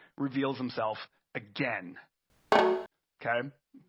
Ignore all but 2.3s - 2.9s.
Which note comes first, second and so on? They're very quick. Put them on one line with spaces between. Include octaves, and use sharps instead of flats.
A3 D3 F#3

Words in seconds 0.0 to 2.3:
reveals himself again.